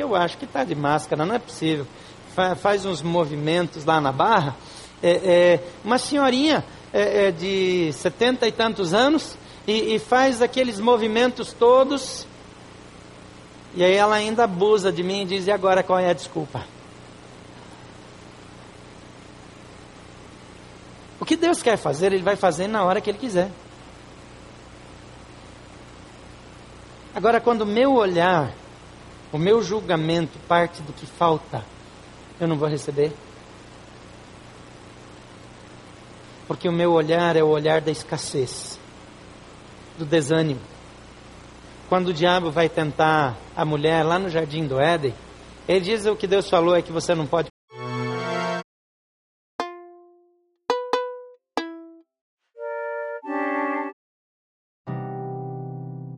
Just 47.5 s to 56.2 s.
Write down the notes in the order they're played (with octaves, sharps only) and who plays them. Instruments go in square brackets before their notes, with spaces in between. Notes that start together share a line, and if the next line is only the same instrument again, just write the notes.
[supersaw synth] B2 A4 C#6
F3 A#4 E5 F5 C#6 G6
[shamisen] F4
B4
B4
E4
[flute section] A#4 D5
C#4 D4 G4 A5
[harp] C3 E3 G3 B3 D#4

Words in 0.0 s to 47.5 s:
eu acho que está de máscara, não é possível. Fa faz uns movimentos lá na barra. É, é uma senhorinha é, é de 70 e tantos anos e, e faz aqueles movimentos todos e aí ela ainda abusa de mim e diz: e agora qual é a desculpa? O que Deus quer fazer, Ele vai fazer na hora que Ele quiser. Agora, quando o meu olhar, o meu julgamento parte do que falta, eu não vou receber. Porque o meu olhar é o olhar da escassez, do desânimo quando o diabo vai tentar a mulher lá no jardim do Éden, ele diz o que Deus falou é que você não pode